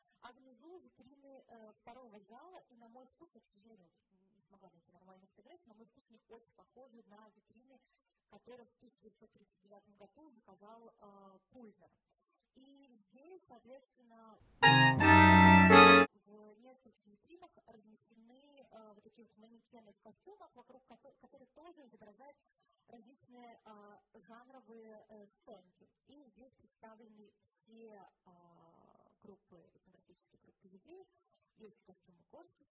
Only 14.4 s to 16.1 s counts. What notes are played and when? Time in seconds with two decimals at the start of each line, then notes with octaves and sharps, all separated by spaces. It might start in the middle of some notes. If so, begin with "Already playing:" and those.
14.63 C3 D#3 G#5 A#5
15.01 F#2 G3 D#4 E5 A5
15.70 A#3 C#4 G#4 A4 D#6